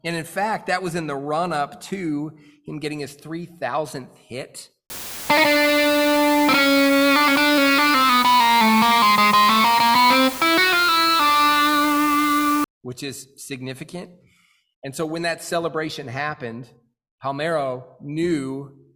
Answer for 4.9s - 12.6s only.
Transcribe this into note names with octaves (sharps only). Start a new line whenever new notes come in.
D4
D#4
D4
C4
C#4
D4
C#4
D4
C#4
D4
C4
B3
B3
A#3
A3
A#3
G#3
G#3
G#3
A3
A#3
A#3
B3
C4
E4
F#4
F4
E4
D4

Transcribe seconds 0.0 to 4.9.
And in fact, that was in the run up to him getting his 3,000th hit